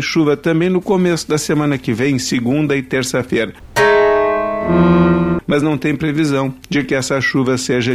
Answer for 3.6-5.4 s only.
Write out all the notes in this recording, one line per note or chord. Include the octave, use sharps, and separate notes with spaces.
G#3 A3 D#4
E2 F3